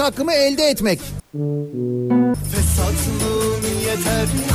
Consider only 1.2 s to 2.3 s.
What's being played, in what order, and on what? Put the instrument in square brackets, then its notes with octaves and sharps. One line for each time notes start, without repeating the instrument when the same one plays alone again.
[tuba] D3
B2
[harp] B3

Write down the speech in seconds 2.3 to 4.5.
Fesatlığın yeter.